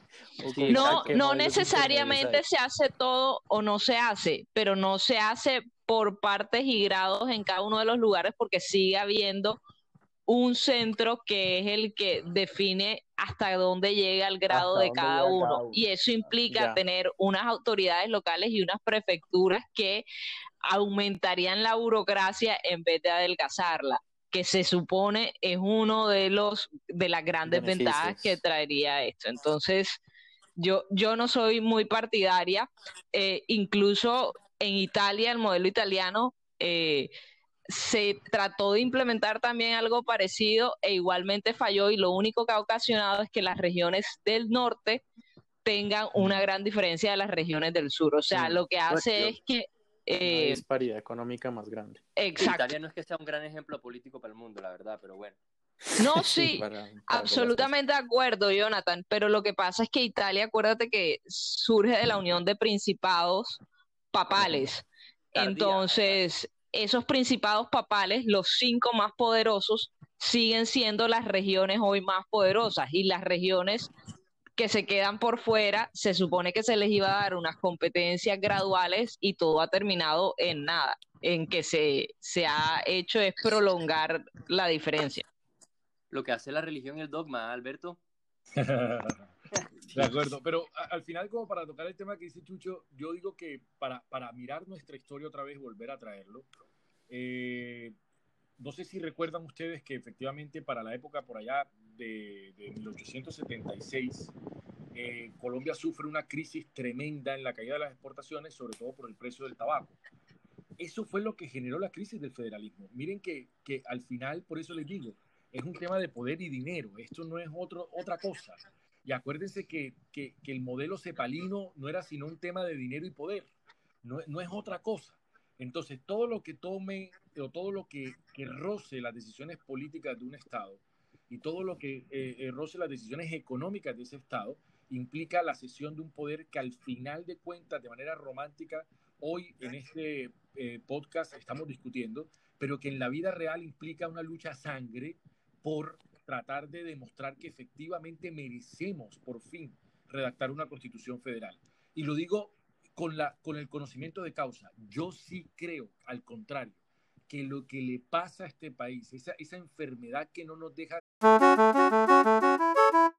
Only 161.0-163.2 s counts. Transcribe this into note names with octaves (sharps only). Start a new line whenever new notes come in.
A3
C#4 F#4
A3
C#4 F#4
A3
C#4 F#4
A3
C#4 F#4
E4
A4 C#5
E4